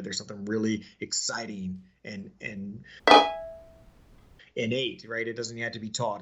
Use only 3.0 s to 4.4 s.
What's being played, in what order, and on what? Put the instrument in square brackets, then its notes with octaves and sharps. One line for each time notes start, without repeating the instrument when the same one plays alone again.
[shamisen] E5 G#5